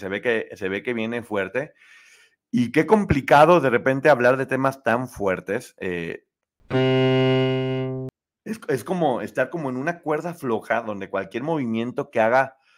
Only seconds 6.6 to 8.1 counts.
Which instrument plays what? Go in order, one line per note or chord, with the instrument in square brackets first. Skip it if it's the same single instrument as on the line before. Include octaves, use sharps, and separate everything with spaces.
[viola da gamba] C3